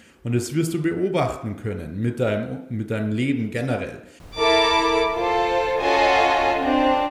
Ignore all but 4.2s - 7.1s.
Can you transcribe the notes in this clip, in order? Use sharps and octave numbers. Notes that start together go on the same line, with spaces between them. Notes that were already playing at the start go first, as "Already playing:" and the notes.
E4 A4 A#4 D6
F4 A4 C5
C#4 F4 F#4 A4 D#5 G#5
C4 D4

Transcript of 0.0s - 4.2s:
Und das wirst du beobachten können mit deinem, mit deinem Leben generell.